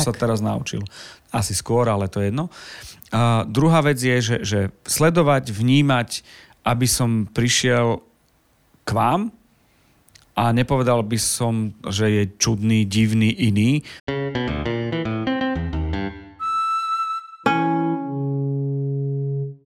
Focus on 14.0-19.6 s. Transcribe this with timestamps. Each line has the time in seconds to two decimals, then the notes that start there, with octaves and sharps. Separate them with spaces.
14.08 C#3
14.35 B2
14.48 D2
14.66 A#2
14.92 E3
15.05 A2
15.27 C4
15.41 C4
15.55 E2
15.73 D#2
15.93 G2
16.40 E6
17.46 E3 C#4 E4
18.04 C#3